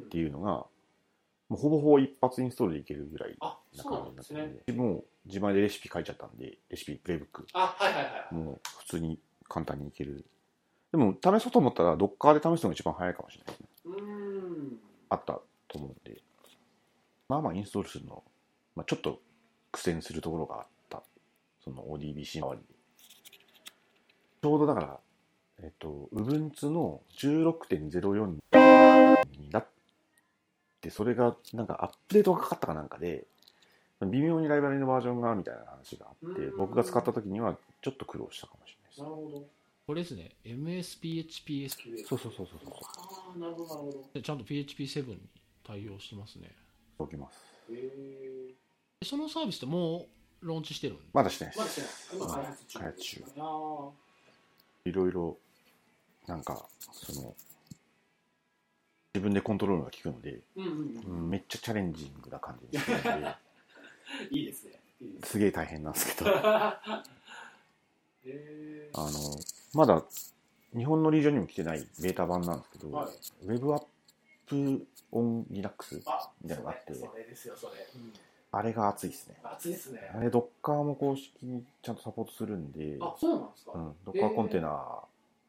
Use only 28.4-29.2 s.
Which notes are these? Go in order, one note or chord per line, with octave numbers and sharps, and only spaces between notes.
C4 D#4 C5 D#5 G5 B5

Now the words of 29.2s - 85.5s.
になって、それがなんかアップデートがかかったかなんかで、微妙にライブラリのバージョンがみたいな話があってう、ん。僕が使った時にはちょっと苦労したかもしれないなるほど。これですね。MSPHP です。そうそうそうそうそう。ああなるほどなるほど。でちゃんと PHP7 に 対応してますね。おきます。へえでそのサービスってもうローンチしてるんまだしてないでまだす。してない。今開発中。いろいろ、なんか、その、自分でコントロールが効くので、うんうんううんん、めっちゃチャレンジングな感じにしてるのでいいですね。いいですすげえ大変なんですけど。ね あえのまだ日本のリージョンにも来てないベータ版なんですけど、はい。Web App on Linux みたいなのがあって あれが熱いですね。熱いですね。あれドッカーも公式にちゃんとサポートするんであそうなんですか、うん、ドッカーコンテナ、